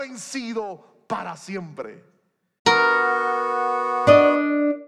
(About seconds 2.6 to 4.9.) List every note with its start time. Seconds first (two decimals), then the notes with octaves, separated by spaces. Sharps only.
2.66 B3 F#4 A#4
4.07 D4 D5 D#5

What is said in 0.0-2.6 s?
vencido para siempre.